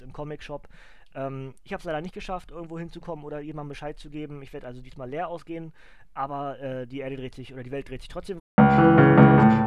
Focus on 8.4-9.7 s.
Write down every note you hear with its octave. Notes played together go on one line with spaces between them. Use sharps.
C#2
E3
C#3
C#2
A2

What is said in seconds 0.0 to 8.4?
im Comic-Shop. Ähm, ich habe es leider nicht geschafft, irgendwo hinzukommen oder jemandem Bescheid zu geben. Ich werde also diesmal leer ausgehen, aber äh, die Erde dreht sich oder die Welt dreht sich trotzdem